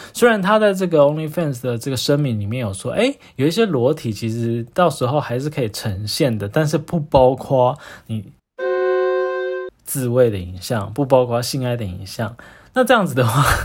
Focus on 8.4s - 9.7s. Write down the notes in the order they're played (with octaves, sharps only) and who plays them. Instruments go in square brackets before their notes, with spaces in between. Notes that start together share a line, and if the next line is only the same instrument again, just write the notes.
[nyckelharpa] F#4 [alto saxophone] C5